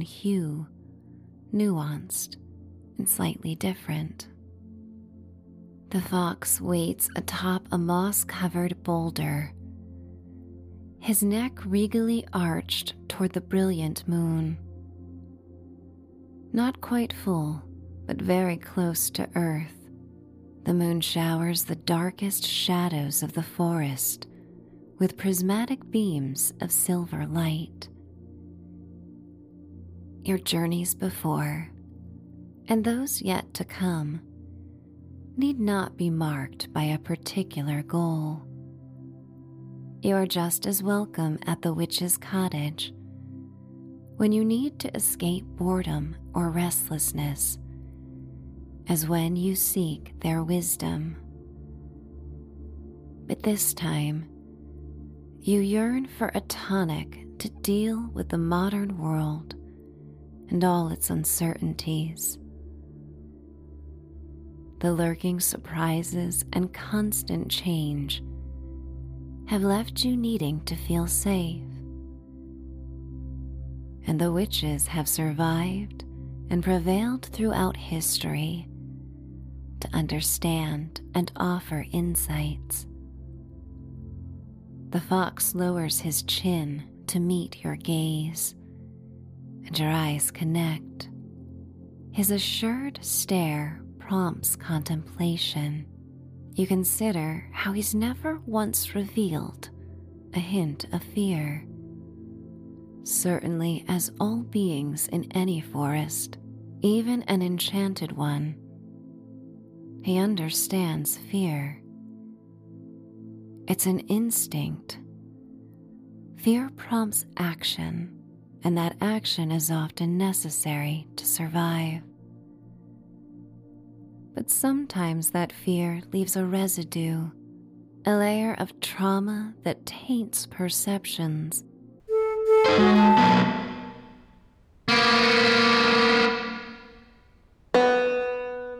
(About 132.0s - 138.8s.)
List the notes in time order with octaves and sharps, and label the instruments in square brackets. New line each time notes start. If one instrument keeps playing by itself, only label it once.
[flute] A4
A4
[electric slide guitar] D#4 C5
[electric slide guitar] G#3 [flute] F#4
[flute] A5
[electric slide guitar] F#3 A#3 B3
[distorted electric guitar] A#3 B3
[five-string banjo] B3